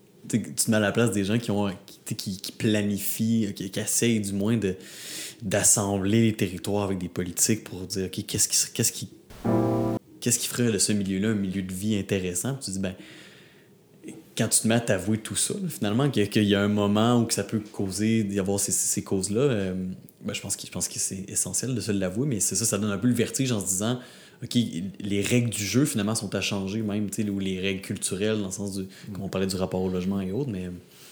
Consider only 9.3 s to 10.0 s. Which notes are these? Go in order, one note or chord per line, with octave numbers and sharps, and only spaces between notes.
A#2 G3 C4 E4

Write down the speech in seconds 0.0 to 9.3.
Tu te mets à la place des gens qui ont qui, qui, qui planifient, qui, qui essayent du moins de d'assembler les territoires avec des politiques pour dire ok qu'est-ce qui qu'est-ce qui